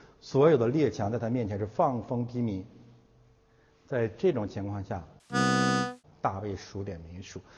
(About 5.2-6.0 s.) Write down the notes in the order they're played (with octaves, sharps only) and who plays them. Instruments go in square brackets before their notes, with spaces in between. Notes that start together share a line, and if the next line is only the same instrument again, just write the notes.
[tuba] C2 [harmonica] B3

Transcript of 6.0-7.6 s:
大卫数点民数，